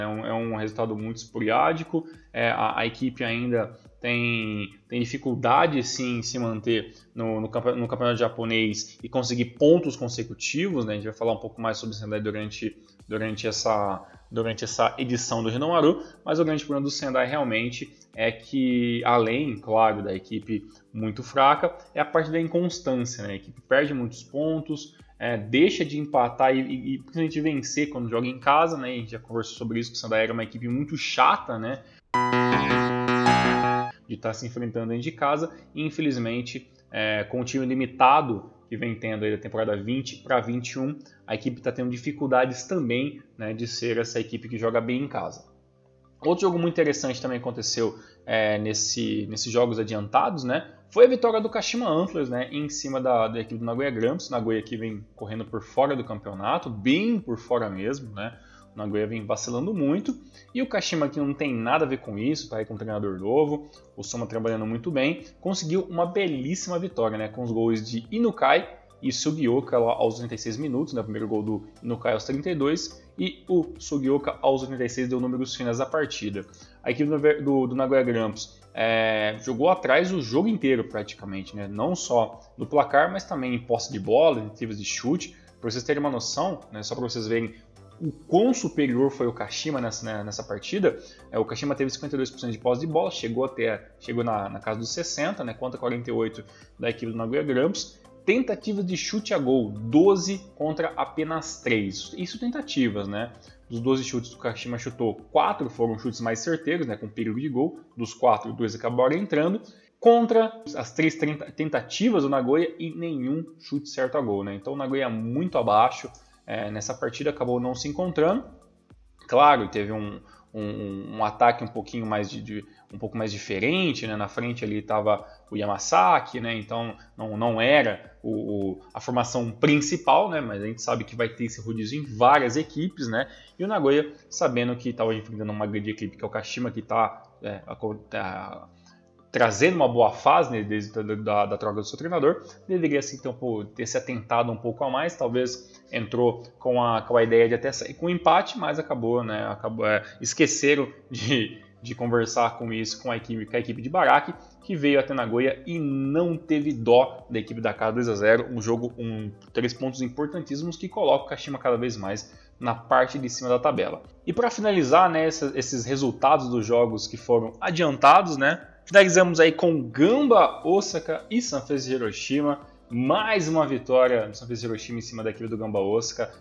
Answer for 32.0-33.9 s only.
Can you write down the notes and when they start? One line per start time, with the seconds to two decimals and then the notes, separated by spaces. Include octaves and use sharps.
32.14 B2 B5
32.32 B2
32.52 C#2
32.70 B2
32.89 B2
33.08 B2
33.26 B1 G#5
33.45 B2
33.63 B2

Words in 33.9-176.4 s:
De estar tá se enfrentando dentro de casa. E infelizmente, é, com o time limitado que vem tendo aí da temporada 20 para 21, a equipe está tendo dificuldades também né, de ser essa equipe que joga bem em casa. Outro jogo muito interessante também aconteceu é, nesse, nesses jogos adiantados, né? Foi a vitória do Kashima Antlers, né? Em cima da, da equipe do Nagoya Grampus. Nagoya aqui vem correndo por fora do campeonato, bem por fora mesmo, né? Nagoya vem vacilando muito. E o Kashima, que não tem nada a ver com isso, tá aí com um treinador novo, o Soma trabalhando muito bem, conseguiu uma belíssima vitória, né? Com os gols de Inukai e Sugioka aos 36 minutos, né? O primeiro gol do Inukai aos 32 e o Sugioka aos 86 deu números finais da partida. A equipe do, do, do Nagoya Grampus é, jogou atrás o jogo inteiro praticamente, né? Não só no placar, mas também em posse de bola, em tentativas de chute. Para vocês terem uma noção, né, só para vocês verem o quão superior foi o Kashima nessa, né, nessa partida. É, o Kashima teve 52% de posse de bola, chegou até chegou na, na casa dos 60, né, contra 48 da equipe do Nagoya Grampus. Tentativas de chute a gol, 12 contra apenas 3. Isso tentativas, né? Dos 12 chutes que o Kashima chutou, 4 foram chutes mais certeiros, né, com perigo de gol. Dos 4, 2 acabaram entrando. Contra as três tentativas do Nagoya e nenhum chute certo a gol, né? Então o Nagoya muito abaixo é, nessa partida acabou não se encontrando. Claro, teve um, um, um ataque um pouquinho mais de, de, um pouco mais diferente, né? Na frente ali estava o Yamasaki, né? Então não, não era o, o, a formação principal, né? Mas a gente sabe que vai ter esse rodízio em várias equipes, né? E o Nagoya, sabendo que estava enfrentando uma grande equipe que é o Kashima, que está é, trazendo uma boa fase né, desde da, da, troca do seu treinador, deveria assim, ter, um, ter se atentado um pouco a mais, talvez entrou com a, com a ideia de até sair com um empate, mas acabou, né, acabou, é, esqueceram de, de conversar com isso com a equipe, com a equipe de Baraque, que veio até Nagoya e não teve dó da equipe da casa 2 a 0 um jogo, um, três pontos importantíssimos que coloca o Kashima cada vez mais na parte de cima da tabela. E para finalizar, né, esses, esses resultados dos jogos que foram adiantados, né, Finalizamos aí com Gamba, Osaka e Sanfrecce Hiroshima. Mais uma vitória do Sanfrecce Hiroshima em cima da equipe do Gamba Osaka.